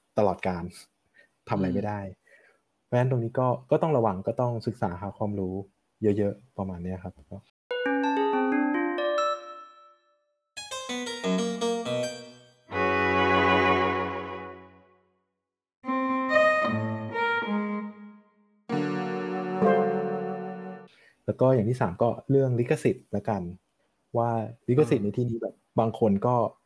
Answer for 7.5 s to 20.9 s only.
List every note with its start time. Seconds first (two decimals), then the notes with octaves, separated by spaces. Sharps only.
7.71 B4
7.86 C#4
8.04 A5
8.17 G#4
8.33 C4
8.52 D4
8.74 F4
8.98 D5
9.18 E6
10.57 G#5
10.71 C5
10.89 B3
11.06 A#4
11.24 F#2
11.38 A#3
11.61 A#3
11.86 B2
12.03 G5
12.70 F#2 E4 F#4 G#4 B4 C#5
15.85 C4
16.30 D#5
16.69 A2
17.13 A#4
17.46 G#3
18.69 D3 F#3 A#3
19.62 G3 A4 C5 F5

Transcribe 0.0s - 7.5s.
ตลอดการทำอะไรไม่ได้เพราะฉะนั้นตรงนี้ก็ก็ต้องระวังก็ต้องศึกษาหาความรู้เยอะๆประมาณนี้ครับ